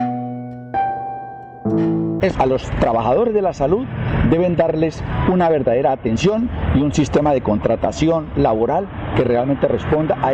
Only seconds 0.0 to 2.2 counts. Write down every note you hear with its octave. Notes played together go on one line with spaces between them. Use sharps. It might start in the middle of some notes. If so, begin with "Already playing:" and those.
Already playing: B2 F#5
G5
A2
E3